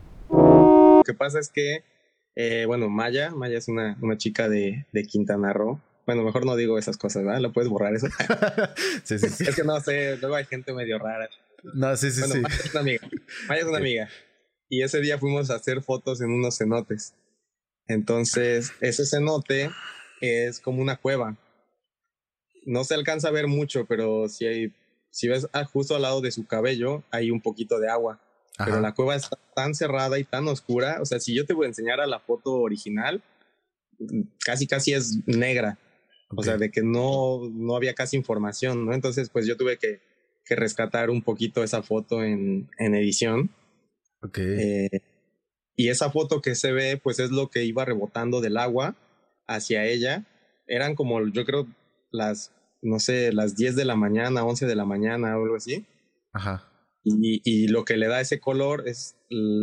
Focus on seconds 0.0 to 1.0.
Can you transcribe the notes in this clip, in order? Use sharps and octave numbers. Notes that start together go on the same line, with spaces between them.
E2 C#3 E3 D#4 F#4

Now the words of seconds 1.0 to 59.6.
que pasa es que, eh, bueno, Maya, Maya es una, una chica de, de Quintana Roo, bueno, mejor no digo esas cosas, ¿verdad? ¿Lo puedes borrar eso? sí, sí, sí. Es que no sé, luego hay gente medio rara. No, sí, sí, bueno, sí. Maya es una amiga. Maya es una amiga. Y ese día fuimos a hacer fotos en unos cenotes. Entonces, ese cenote es como una cueva. No se alcanza a ver mucho, pero si hay, si ves justo al lado de su cabello, hay un poquito de agua. Pero la cueva está tan cerrada y tan oscura. O sea, si yo te voy a enseñar a la foto original, casi casi es negra. O sea, de que no, no había casi información, ¿no? Entonces, pues yo tuve que, que rescatar un poquito esa foto en, en edición. Ok. Eh, y esa foto que se ve, pues es lo que iba rebotando del agua hacia ella. Eran como, yo creo, las, no sé, las 10 de la mañana, 11 de la mañana o algo así. Ajá. Y, y lo que le da ese color es,